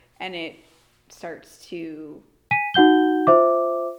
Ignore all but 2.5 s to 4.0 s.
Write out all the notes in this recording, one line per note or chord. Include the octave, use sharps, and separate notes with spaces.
G#5 B6 D#7
D#4 F#4 F#5 G6 G7
F4 C5 E5 D6